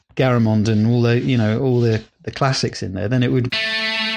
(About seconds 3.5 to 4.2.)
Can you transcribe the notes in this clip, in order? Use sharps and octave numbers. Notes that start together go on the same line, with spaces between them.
A3